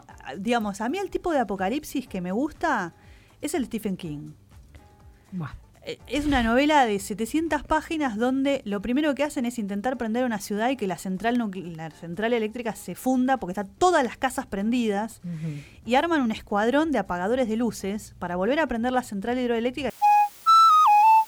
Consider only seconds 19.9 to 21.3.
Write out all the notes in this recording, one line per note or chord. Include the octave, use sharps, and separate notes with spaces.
G#5
E6
D#6
G#5
A5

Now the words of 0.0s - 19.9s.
Ah, Digamos, a mí el tipo de apocalipsis que me gusta es el Stephen King. Buah. Es una novela de 700 páginas donde lo primero que hacen es intentar prender una ciudad y que la central, la central eléctrica se funda porque están todas las casas prendidas y arman un escuadrón de apagadores de luces para volver a prender la central hidroeléctrica